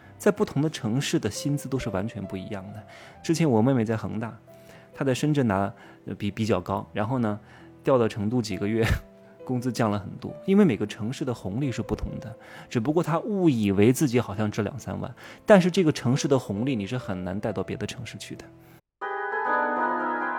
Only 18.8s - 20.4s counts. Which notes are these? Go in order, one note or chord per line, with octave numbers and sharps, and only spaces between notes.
G4 G#4 B4 D#5
A4 B4 G#5
B3 D4 D#4
F3 D#4 G#5
A#4 D#5 E5
B4 C5 G5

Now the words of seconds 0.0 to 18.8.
在不同的城市的薪资都是完全不一样的。之前我妹妹在恒大，她在深圳拿比比较高，然后呢，调到成都几个月。工资降了很多，因为每个城市的红利是不同的，只不过她误以为自己好像值两三万，但是这个城市的红利你是很难带到别的城市去的，